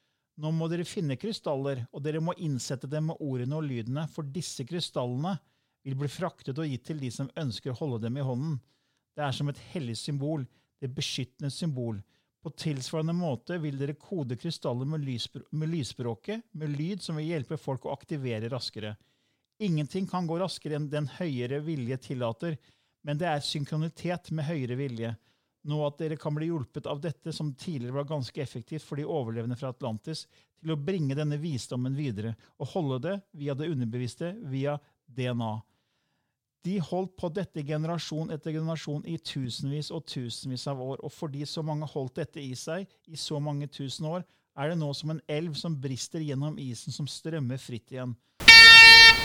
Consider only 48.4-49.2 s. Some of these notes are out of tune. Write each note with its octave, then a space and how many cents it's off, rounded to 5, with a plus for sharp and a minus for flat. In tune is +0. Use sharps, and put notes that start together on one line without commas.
A#4 -40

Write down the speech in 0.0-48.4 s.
Nå må dere finne krystaller, og dere må innsette dem med ordene og lydene, for disse krystallene vil bli fraktet og gitt til de som ønsker å holde dem i hånden. Det er som et hellig symbol, det beskyttende symbol. På tilsvarende måte vil dere kode krystaller med, lysspr med lysspråket, med lyd som vil hjelpe folk å aktivere raskere. Ingenting kan gå raskere enn den høyere vilje tillater, men det er synkronitet med høyere vilje. Nå at dere kan bli hjulpet av dette, som tidligere var ganske effektivt for de overlevende fra Atlantis, til å bringe denne visdommen videre og holde det via det underbevisste, via DNA. De holdt på dette generasjon etter generasjon i tusenvis og tusenvis av år, og fordi så mange holdt dette i seg i så mange tusen år, er det nå som en elv som brister gjennom isen som strømmer fritt igjen.